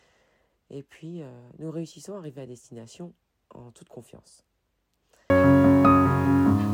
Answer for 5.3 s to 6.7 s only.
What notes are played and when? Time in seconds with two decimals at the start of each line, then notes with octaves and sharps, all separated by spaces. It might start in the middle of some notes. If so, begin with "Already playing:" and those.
Already playing: F#2 C#5
5.43 C#3
5.64 F#2
5.85 F#2 D#6
6.05 C#3
6.25 C#3
6.46 G#2